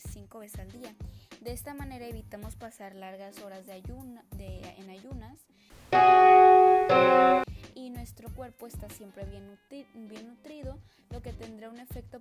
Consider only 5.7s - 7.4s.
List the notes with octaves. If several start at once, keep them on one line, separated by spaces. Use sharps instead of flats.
F#4 G#4
F#3 C4